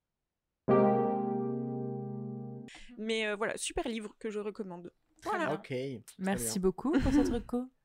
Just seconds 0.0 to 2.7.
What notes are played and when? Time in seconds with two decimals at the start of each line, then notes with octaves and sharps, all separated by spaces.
0.68 C3 G#3 A#3 G4